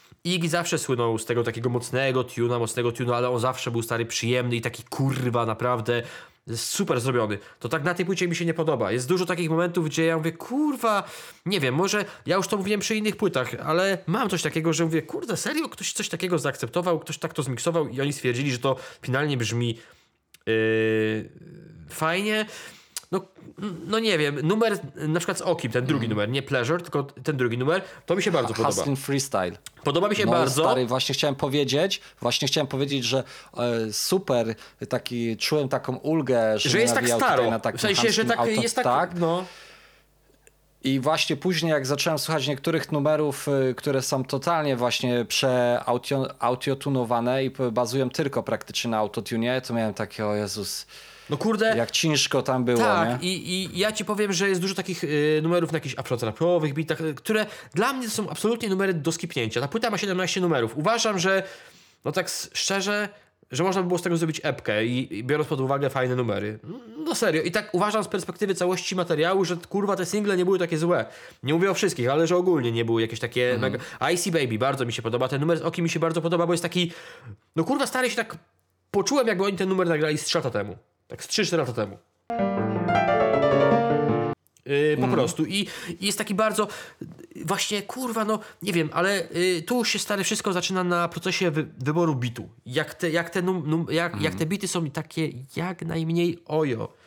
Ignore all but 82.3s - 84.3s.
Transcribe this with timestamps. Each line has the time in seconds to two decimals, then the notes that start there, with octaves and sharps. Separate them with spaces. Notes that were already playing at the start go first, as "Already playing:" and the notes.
Already playing: A#3 F5
82.39 G3
82.57 A2
82.76 F3
82.88 F5
82.95 F3 E5 G5
83.08 D5 F5
83.14 A3
83.20 C#5 E5
83.33 C#3 E5
83.42 D5
83.51 C#3 C#5
83.60 A#4 D5
83.71 A#3
83.90 D3
84.08 A#2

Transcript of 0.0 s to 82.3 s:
Iggy zawsze słynął z tego takiego mocnego tuna, mocnego tuna, ale on zawsze był stary przyjemny i taki kurwa naprawdę super zrobiony. To tak na tej płycie mi się nie podoba. Jest dużo takich momentów, gdzie ja mówię, kurwa, nie wiem, może ja już to mówiłem przy innych płytach, ale mam coś takiego, że mówię, kurde, serio, ktoś coś takiego zaakceptował, ktoś tak to zmiksował i oni stwierdzili, że to finalnie brzmi Yy, fajnie. No, no nie wiem, numer na przykład z Okim, ten drugi numer, nie Pleasure, tylko ten drugi numer, to mi się bardzo podoba. Hustling Freestyle. Podoba mi się No bardzo. stary, właśnie chciałem powiedzieć, właśnie chciałem powiedzieć, że e, super, taki, czułem taką ulgę, że, że jest tak staro. Na W sensie, że tak, auto, jest tak, tak. no. I właśnie później, jak zacząłem słuchać niektórych numerów, y, które są totalnie właśnie przeautiotunowane i bazują tylko praktycznie na autotunie, to miałem takie, o Jezus, No kurde, jak ciężko tam było, tak, nie? i, i ja ci powiem, że jest dużo takich y, numerów na jakichś afrotrapowych bitach, y, które dla mnie są absolutnie numery do skipnięcia. Ta płyta ma 17 numerów. Uważam, że no tak szczerze, że można by było z tego zrobić epkę i, i biorąc pod uwagę fajne numery. No serio. I tak uważam z perspektywy całości materiału, że kurwa te single nie były takie złe. Nie mówię o wszystkich, ale że ogólnie nie były jakieś takie Mhm. mega... Icy Baby bardzo mi się podoba. Ten numer z Oki mi się bardzo podoba, bo jest taki... No kurwa stary się tak... Poczułem jakby oni ten numer nagrali z 3 lata temu. Tak z 3-4 lata temu.